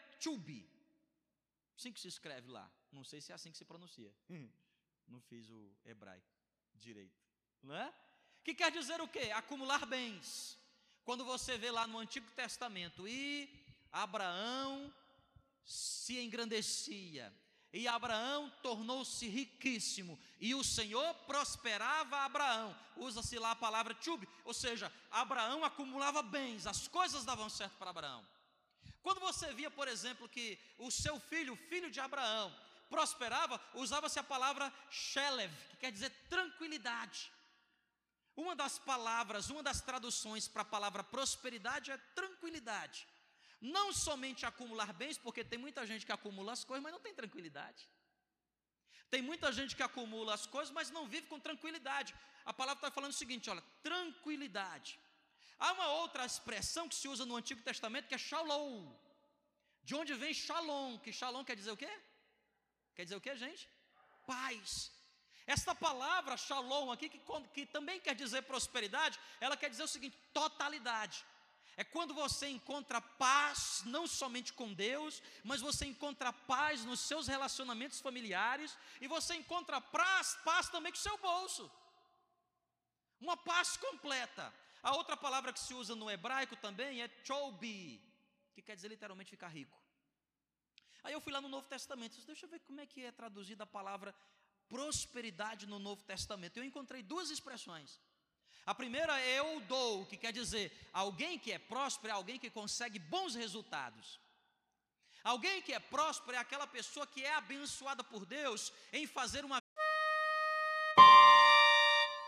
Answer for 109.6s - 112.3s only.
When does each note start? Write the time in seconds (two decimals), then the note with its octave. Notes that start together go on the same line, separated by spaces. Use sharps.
109.78 D#5
110.98 D5 A#5 C6 D6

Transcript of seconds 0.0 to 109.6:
to be. Assim que se escreve lá. Não sei se é assim que se pronuncia. Não fiz o hebraico direito, não é? Que quer dizer o quê? Acumular bens. Quando você vê lá no Antigo Testamento, e Abraão se engrandecia, e Abraão tornou-se riquíssimo, e o Senhor prosperava Abraão. Usa-se lá a palavra tube, ou seja, Abraão acumulava bens, as coisas davam certo para Abraão. Quando você via, por exemplo, que o seu filho, o filho de Abraão, prosperava, usava-se a palavra shelev, que quer dizer tranquilidade. Uma das palavras, uma das traduções para a palavra prosperidade é tranquilidade. Não somente acumular bens, porque tem muita gente que acumula as coisas, mas não tem tranquilidade. Tem muita gente que acumula as coisas, mas não vive com tranquilidade. A palavra está falando o seguinte: olha, tranquilidade. Há uma outra expressão que se usa no Antigo Testamento que é shalom. De onde vem shalom? Que shalom quer dizer o quê? Quer dizer o quê, gente? Paz. Esta palavra shalom aqui, que, que também quer dizer prosperidade, ela quer dizer o seguinte: totalidade. É quando você encontra paz, não somente com Deus, mas você encontra paz nos seus relacionamentos familiares, e você encontra paz, paz também com o seu bolso. Uma paz completa. A outra palavra que se usa no hebraico também é chobi, que quer dizer literalmente ficar rico. Aí eu fui lá no Novo Testamento, disse, deixa eu ver como é que é traduzida a palavra prosperidade no Novo Testamento. Eu encontrei duas expressões. A primeira é eu dou, que quer dizer alguém que é próspero é alguém que consegue bons resultados. Alguém que é próspero é aquela pessoa que é abençoada por Deus em fazer uma